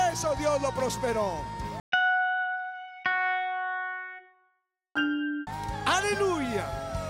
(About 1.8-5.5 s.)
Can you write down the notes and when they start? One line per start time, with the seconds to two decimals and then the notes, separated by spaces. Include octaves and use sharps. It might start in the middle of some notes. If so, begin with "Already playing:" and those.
1.93 F#5
3.06 F#4
4.95 D4 F6 G6 F7